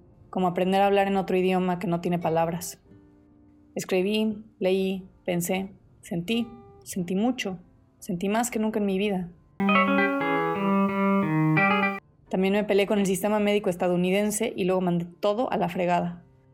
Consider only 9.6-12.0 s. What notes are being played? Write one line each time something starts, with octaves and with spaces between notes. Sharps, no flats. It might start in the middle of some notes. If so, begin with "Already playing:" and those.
Already playing: G3
D#5
C#5 E5
C#4
G4
E3 G#4
G3
G3
D#3
G3 G4
G#4
G4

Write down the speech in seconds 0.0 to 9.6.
como aprender a hablar en otro idioma que no tiene palabras. Escribí, leí, pensé, sentí, sentí mucho, sentí más que nunca en mi vida.